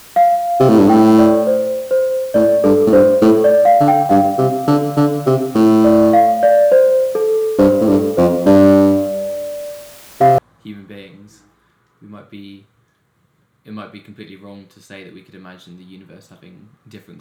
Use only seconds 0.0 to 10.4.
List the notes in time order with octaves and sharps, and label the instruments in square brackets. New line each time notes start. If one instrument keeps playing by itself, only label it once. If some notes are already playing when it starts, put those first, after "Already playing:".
[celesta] F5
[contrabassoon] C3
A2
G2
[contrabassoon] A2 [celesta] G5
[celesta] D5
C5
C5
[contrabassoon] A2 [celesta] D5
[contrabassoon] G2 [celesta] A4
[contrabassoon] A2
[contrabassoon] G2 [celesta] C5
[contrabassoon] A2 [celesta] A4
[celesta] D5
F5
[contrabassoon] D3
[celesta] G5
[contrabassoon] G2 [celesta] F5
[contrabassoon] C3
D3
D3
C3
A2
[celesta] D5
F5
D5
C5
A4
[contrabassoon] G2 [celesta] C5
[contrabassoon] A2
[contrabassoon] G2 [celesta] A4
[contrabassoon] F2 [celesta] C5
[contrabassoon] G2 [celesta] D5
[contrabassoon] C3 [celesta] F5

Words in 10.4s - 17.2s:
human beings. We might be, it might be completely wrong to say that we could imagine the universe having different